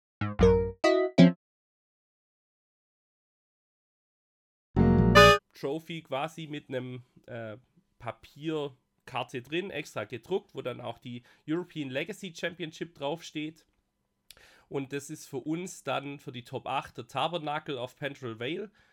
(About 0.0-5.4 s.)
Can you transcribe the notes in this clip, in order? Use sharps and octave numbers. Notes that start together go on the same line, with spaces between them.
G#2
A1 F#2 A#4
E4 F#4 D#5 B6
F3 C4 C#4 E4
F1 F#3 G#3 A#3
A#1
G#4 D5 F#6 G6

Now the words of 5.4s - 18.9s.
Trophy quasi mit einem äh, Papierkarte drin, extra gedruckt, wo dann auch die European Legacy Championship draufsteht. Und das ist für uns dann für die Top 8 der Tabernacle of Pentral Vale